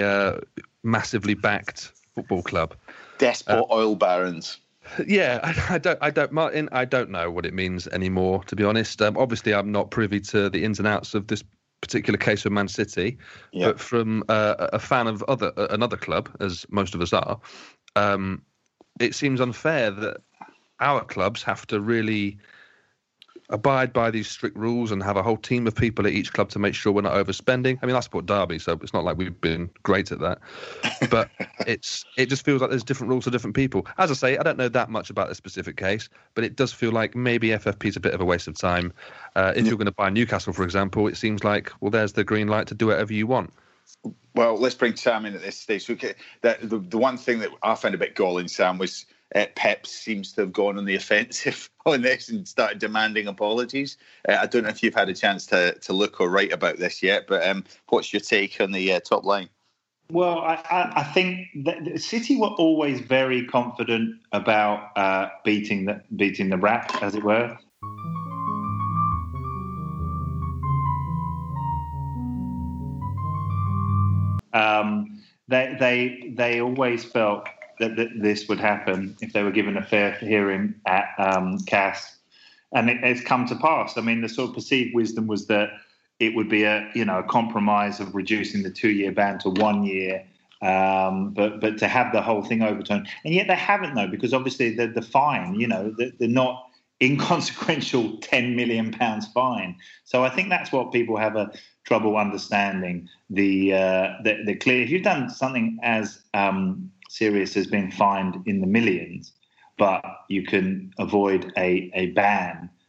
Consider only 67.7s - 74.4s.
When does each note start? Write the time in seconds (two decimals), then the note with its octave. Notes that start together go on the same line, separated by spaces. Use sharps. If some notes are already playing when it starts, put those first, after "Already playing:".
67.82 G#2 C#6
67.98 D6
68.04 E3
68.15 C#6
68.26 C#4 C6
68.47 G#3 C#6
68.63 D6
68.68 G#2
68.80 C#6
68.90 E3
68.96 D6
69.12 E2 C#6
69.33 C3 C#6
69.44 D6
69.55 F#3
69.77 D#3
69.99 E2
70.21 C3
70.41 E2 C#6
70.63 C#3 C6
70.85 E2 B5
71.07 E3
71.28 E2
71.50 C#3
71.56 A#5
71.71 D#2
71.93 C#3
72.15 B3
72.36 F#3
72.58 D#2
72.80 C#3
73.01 G2 B5
73.17 C6
73.23 D#3
73.34 C#6
73.45 G2 D6
73.66 G3 C#6
73.88 G2 D6
74.09 D#3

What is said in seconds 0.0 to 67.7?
uh, massively backed football club. Despot oil barons. Yeah, I, I, don't, I don't, Martin. I don't know what it means anymore. To be honest, um, obviously, I'm not privy to the ins and outs of this particular case of Man City, Yeah. but from uh, a fan of other another club, as most of us are, um, it seems unfair that our clubs have to really abide by these strict rules and have a whole team of people at each club to make sure we're not overspending. I mean, I support Derby, so it's not like we've been great at that. But it's it just feels like there's different rules for different people. As I say, I don't know that much about the specific case, but it does feel like maybe FFP is a bit of a waste of time. Uh, if you're going to buy Newcastle, for example, it seems like well, there's the green light to do whatever you want. Well, let's bring Sam in at this stage. Okay, that, the, the one thing that I found a bit galling, Sam, was uh, Pep seems to have gone on the offensive on this and started demanding apologies. Uh, I don't know if you've had a chance to, to look or write about this yet, but um, what's your take on the uh, top line? Well, I, I, I think that the City were always very confident about uh, beating the beating the rat, as it were.